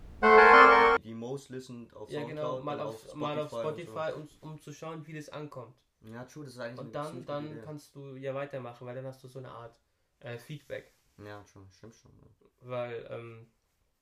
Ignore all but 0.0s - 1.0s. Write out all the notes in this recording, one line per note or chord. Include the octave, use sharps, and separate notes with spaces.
A3 C5 F#5
A#4 C5 F#5 G#5 A5
C4 A#4 D5 C6 C#6
A#4 C#6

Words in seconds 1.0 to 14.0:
Die, die most listened auf Soundcloud. Ja, genau, mal auf, auf Spotify, mal auf Spotify, so. um, um zu schauen, wie das ankommt. Ja, true, das ist eigentlich Und dann, dann kannst du ja weitermachen, weil dann hast du so eine Art äh, Feedback. Ja, schon, stimmt schon. Ja. Weil, ähm,